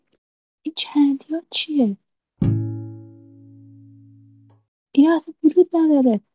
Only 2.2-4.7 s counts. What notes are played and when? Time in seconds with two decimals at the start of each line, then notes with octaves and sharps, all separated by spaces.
2.42 A2 C#4